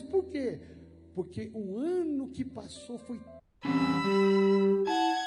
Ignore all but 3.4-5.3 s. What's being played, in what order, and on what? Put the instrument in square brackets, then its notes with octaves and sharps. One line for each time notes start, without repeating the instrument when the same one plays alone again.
[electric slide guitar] E3 G3 C#4 [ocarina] C4 [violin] B5 E6
[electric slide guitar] G3 [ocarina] G4
[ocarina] E4 [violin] F#5 G#6 [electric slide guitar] A5